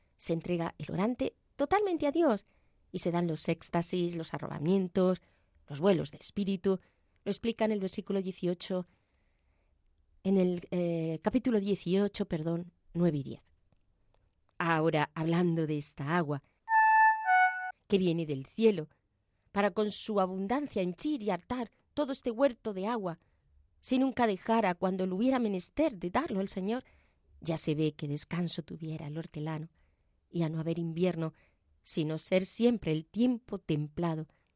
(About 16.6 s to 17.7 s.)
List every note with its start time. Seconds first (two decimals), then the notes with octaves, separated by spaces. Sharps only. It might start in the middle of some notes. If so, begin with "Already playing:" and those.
16.70 A5
17.27 F#5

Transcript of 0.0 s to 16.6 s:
Se entrega el orante totalmente a Dios y se dan los éxtasis, los arrobamientos, los vuelos del espíritu. Lo explica en el versículo 18, en el eh, capítulo 18, perdón, 9 y 10. Ahora, hablando de esta agua